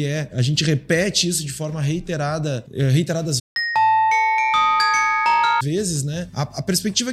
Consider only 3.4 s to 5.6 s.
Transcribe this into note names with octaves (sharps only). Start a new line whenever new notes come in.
A#6
A5
C#7
D7
D#6
G#6
C#7
A#5
F6